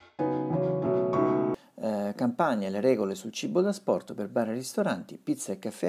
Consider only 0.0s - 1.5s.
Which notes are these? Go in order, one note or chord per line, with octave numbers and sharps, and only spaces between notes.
C#3 F#3 B3 D#4 G#5
E2 C#3 F#3 C#4
B2 F#3 A3 C#4
C#2 B2 A3 D#4 C#6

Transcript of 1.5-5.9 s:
eh, campagna le regole sul cibo da sport per bar e ristoranti, pizza e caffè